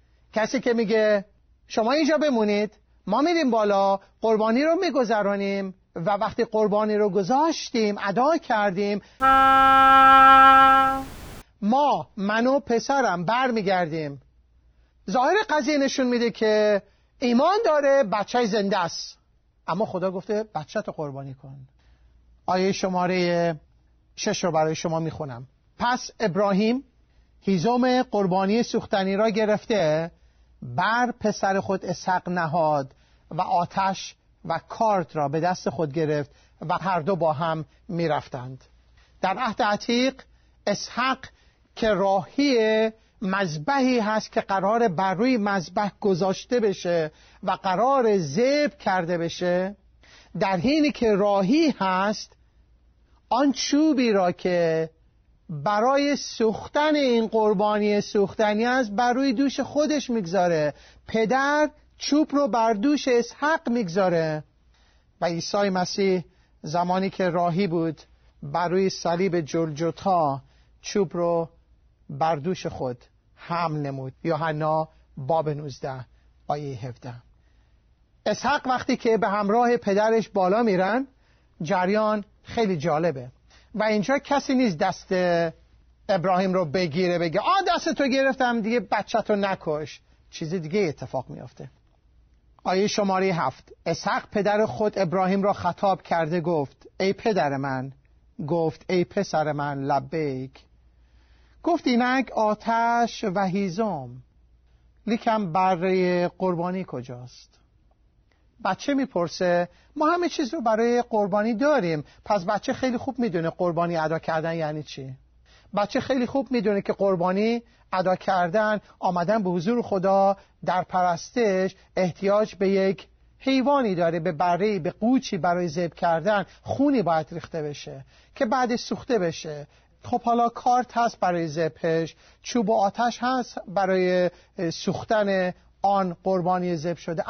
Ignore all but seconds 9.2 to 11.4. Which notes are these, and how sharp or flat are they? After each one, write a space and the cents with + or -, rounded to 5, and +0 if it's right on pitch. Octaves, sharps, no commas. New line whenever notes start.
C4 +40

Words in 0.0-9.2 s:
کسی که میگه شما اینجا بمونید ما میریم بالا قربانی رو میگذرانیم و وقتی قربانی رو گذاشتیم ادا کردیم